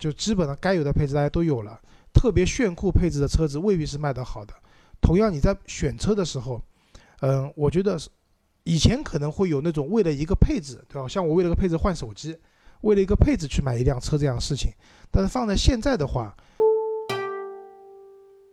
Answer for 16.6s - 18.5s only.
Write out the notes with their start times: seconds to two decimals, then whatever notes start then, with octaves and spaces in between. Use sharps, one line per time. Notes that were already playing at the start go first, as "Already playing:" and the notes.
Already playing: A4
17.09 G4